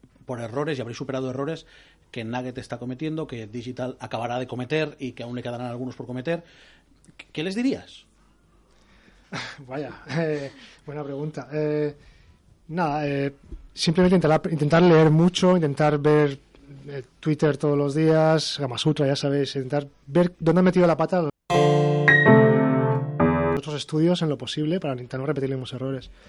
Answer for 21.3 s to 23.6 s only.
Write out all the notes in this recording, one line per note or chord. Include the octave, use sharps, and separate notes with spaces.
D3 F3
A#6
C3 A3
E2